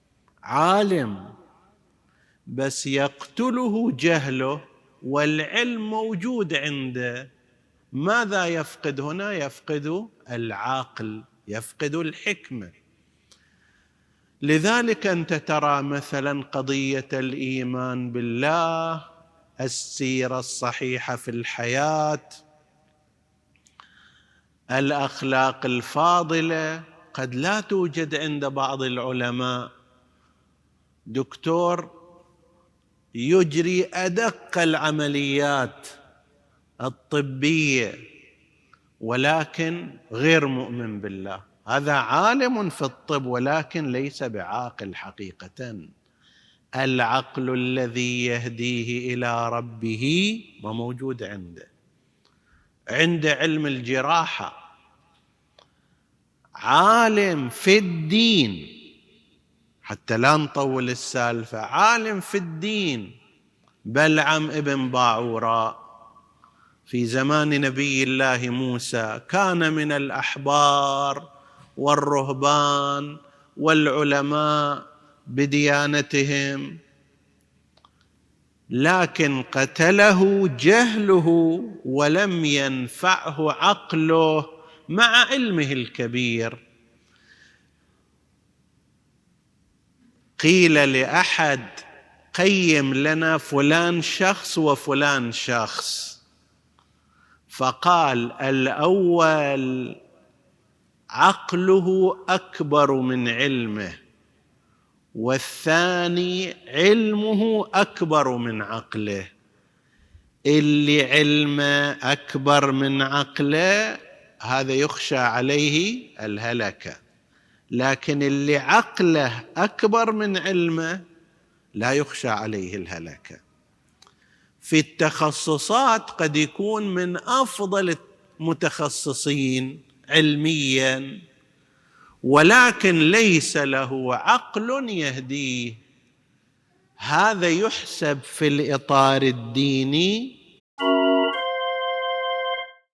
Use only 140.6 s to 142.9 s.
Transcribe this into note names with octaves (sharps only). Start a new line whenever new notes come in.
C#4 F#4 A#4 E5 A#5 B5
C5 F5 C6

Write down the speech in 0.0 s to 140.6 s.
عالم بس يقتله جهله والعلم موجود عنده ماذا يفقد هنا؟ يفقد العقل يفقد الحكمة. لذلك أنت ترى مثلا قضية الإيمان بالله السيرة الصحيحة في الحياة الأخلاق الفاضلة. قد لا توجد عند بعض العلماء. دكتور يجري أدق العمليات الطبية ولكن غير مؤمن بالله. هذا عالم في الطب ولكن ليس بعاقل حقيقة. العقل الذي يهديه إلى ربه وموجود عنده. عند علم الجراحة عالم في الدين حتى لا نطول السالفة. عالم في الدين. بلعم ابن باعوراء. في زمان نبي الله موسى كان من الأحبار والرهبان والعلماء بديانتهم. لكن قتله جهله ولم ينفعه عقله مع علمه الكبير. قيل لأحد قيم لنا فلان شخص وفلان شخص. فقال الأول عقله أكبر من علمه والثاني علمه أكبر من عقله. اللي علمه أكبر من عقله هذا يخشى عليه الهلكة. لكن اللي عقله أكبر من علمه لا يخشى عليه الهلكه في التخصصات قد يكون من أفضل المتخصصين علميا ولكن ليس له عقل يهديه. هذا يحسب في الإطار الديني